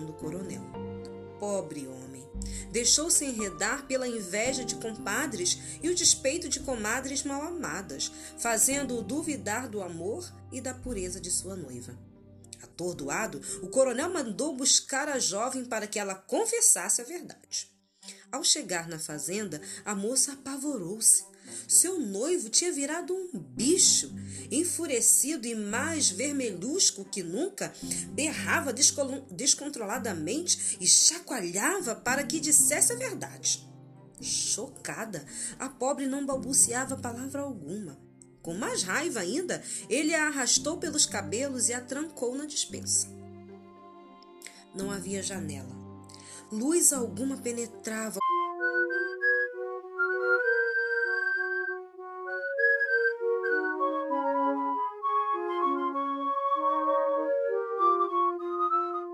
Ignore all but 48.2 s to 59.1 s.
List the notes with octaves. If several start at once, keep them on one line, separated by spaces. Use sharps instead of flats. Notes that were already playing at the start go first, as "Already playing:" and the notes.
Already playing: C6
F4
B4 F#6
F#4 G6
B4 G#6
F#4
F#4
F6
B4 F#6
F6
F#6
A#4 G6
A#4
F#4
F#4
F#4
F#4
C#5 F#6
A#4 G#6
G#6
A#4 G6
F#4
G6
D#4 F#6
C#5 C#6
C#4 B5
A#5
B5
G#4
B5
G#4
G#4 C#6
F4
C6
C#4 C#6
C6
C#5 C#6
C#5
D#4
C#5
A#4
G4
F4 D6
D6
F4 C#6
F4 D#6
D#6
F4 E6
D#6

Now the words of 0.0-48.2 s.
do coronel. Pobre homem! Deixou-se enredar pela inveja de compadres e o despeito de comadres mal amadas, fazendo-o duvidar do amor e da pureza de sua noiva. Atordoado, o coronel mandou buscar a jovem para que ela confessasse a verdade. Ao chegar na fazenda, a moça apavorou-se. Seu noivo tinha virado um bicho, enfurecido e mais vermelhusco que nunca, berrava descontroladamente e chacoalhava para que dissesse a verdade. Chocada, a pobre não balbuciava palavra alguma. Com mais raiva ainda, ele a arrastou pelos cabelos e a trancou na despensa. Não havia janela. Luz alguma penetrava